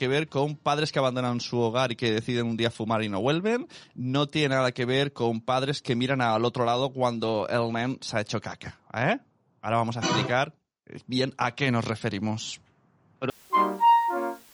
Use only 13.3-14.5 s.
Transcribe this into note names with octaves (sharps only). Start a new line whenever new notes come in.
G3 A#3 D#4 F#4 C6
A#5
A#3 C#4 F4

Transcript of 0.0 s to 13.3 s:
que ver con padres que abandonan su hogar y que deciden un día fumar y no vuelven. No tiene nada que ver con padres que miran al otro lado cuando el nen se ha hecho caca. ¿eh? Ahora vamos a explicar bien a qué nos referimos. Por